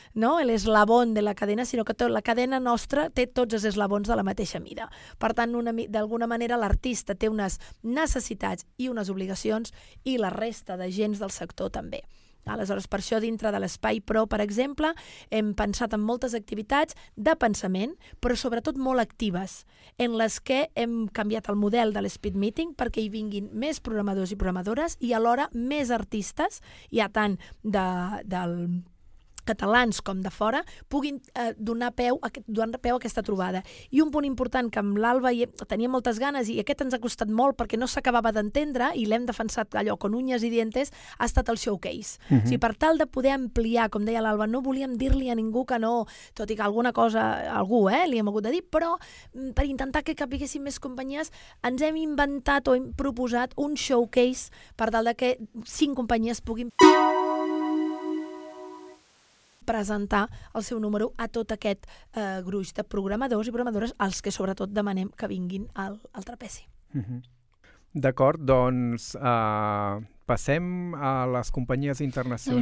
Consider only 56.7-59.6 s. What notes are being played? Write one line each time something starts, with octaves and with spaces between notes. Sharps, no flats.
D#4 F#4 B5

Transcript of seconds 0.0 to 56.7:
no? el eslabón de la cadena, sinó que tot, la cadena nostra té tots els eslabons de la mateixa mida. Per tant, d'alguna manera l'artista té unes necessitats i unes obligacions i la resta de gens del sector també. Aleshores, per això, dintre de l'Espai Pro, per exemple, hem pensat en moltes activitats de pensament, però sobretot molt actives, en les que hem canviat el model de l'Speed Meeting perquè hi vinguin més programadors i programadores i alhora més artistes, ja tant de, del catalans com de fora puguin eh, donar, peu a, donar peu a aquesta trobada. I un punt important que amb l'Alba tenia moltes ganes i aquest ens ha costat molt perquè no s'acabava d'entendre i l'hem defensat allò con uñas i dientes, ha estat el showcase. Uh -huh. o sigui, per tal de poder ampliar, com deia l'Alba, no volíem dir-li a ningú que no, tot i que alguna cosa, algú, eh, li hem hagut de dir, però mm, per intentar que capiguessin més companyies, ens hem inventat o hem proposat un showcase per tal de que cinc companyies puguin